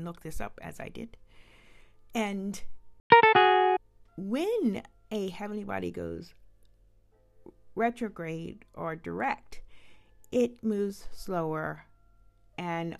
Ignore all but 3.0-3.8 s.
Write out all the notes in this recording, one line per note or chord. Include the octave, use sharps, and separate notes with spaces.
A#4
A4
F#4 G#4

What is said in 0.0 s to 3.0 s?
look this up as I did. And